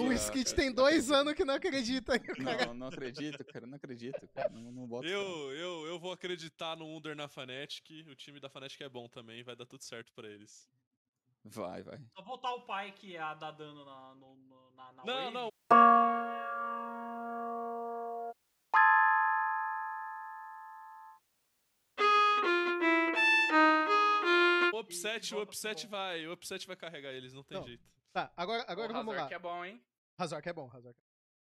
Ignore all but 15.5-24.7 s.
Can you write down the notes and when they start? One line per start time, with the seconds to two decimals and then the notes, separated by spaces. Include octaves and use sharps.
15.70 A#3 C#5
18.74 A5 C6 D#6 E6 G#6 A6
21.98 G#4
22.44 F4
22.81 E4
23.15 A5
23.51 D#4
23.88 G#4
24.24 F4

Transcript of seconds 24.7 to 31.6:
o upset, o upset vai, o upset vai carregar eles, não tem Não. jeito. Tá, agora, agora o vamos lá. Hazard é bom, hein? Razork é bom, Razork é bom.